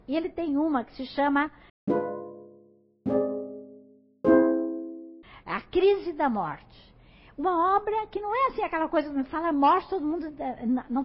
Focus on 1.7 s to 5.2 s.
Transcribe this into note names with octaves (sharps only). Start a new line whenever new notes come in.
G#3 D4 F4 B4
G#3 C4 G#4 D5
C4 E4 G#4 C5